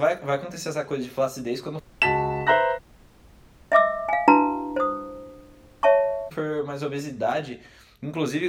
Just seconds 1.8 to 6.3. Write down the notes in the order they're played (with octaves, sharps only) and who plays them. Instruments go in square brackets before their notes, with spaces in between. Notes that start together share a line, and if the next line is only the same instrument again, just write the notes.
[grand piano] C#2 F#4 A5 B6 E7
B4 C5 E5 A#5 F#6 A#6
[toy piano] D#5 E5 D6 E6
F5 G#5
D4 E4 F#4 B4 A5 A#5
C5 D#6
C#5 E5 A5 C#6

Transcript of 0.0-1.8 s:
vai, vai acontecer essa coisa de flacidez quando